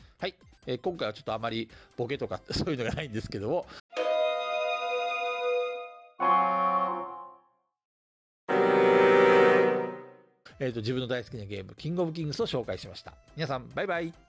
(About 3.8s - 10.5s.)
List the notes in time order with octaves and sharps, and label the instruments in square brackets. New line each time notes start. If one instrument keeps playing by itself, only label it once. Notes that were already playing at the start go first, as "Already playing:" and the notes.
[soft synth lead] B4 [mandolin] D#5 [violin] F5 D#6
[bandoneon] F#3 C4 F4 [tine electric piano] F#5 G#5 C6 [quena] C#6
[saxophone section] C3 D#3 F#3 G3 B3 C4